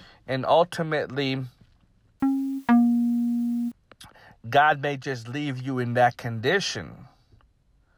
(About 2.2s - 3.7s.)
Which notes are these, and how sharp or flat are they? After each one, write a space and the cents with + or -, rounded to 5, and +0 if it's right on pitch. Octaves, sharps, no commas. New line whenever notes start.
C#4 -40
A#3 +35